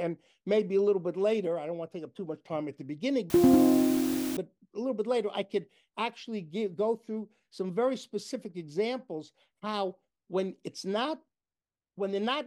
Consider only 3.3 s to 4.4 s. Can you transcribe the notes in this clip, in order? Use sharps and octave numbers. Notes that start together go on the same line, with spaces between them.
F4
C4
D#4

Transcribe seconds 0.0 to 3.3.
And maybe a little bit later, I don't want to take up too much time at the beginning,